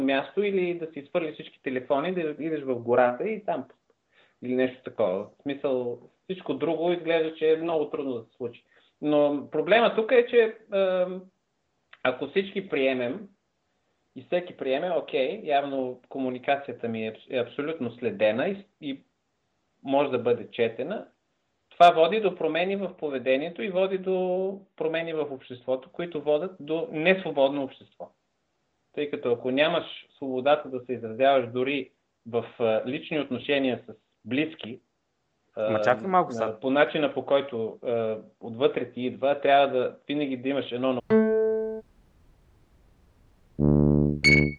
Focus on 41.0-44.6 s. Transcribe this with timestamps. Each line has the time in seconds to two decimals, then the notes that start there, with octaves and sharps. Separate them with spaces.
41.10 A3
43.59 D2
44.24 D2 C#7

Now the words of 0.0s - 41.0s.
място или да си свърли всички телефони, да идеш в гората и там или нещо такова. В смисъл, всичко друго изглежда, че е много трудно да се случи. Но проблема тук е, че ако всички приемем и всеки приеме, окей, явно комуникацията ми е, е абсолютно следена и, и може да бъде четена, това води до промени в поведението и води до промени в обществото, които водят до несвободно общество. Тъй като ако нямаш свободата да се изразяваш дори в лични отношения с близки, Ма чакай малко са. По начина по който а, отвътре ти идва, трябва да винаги да имаш едно на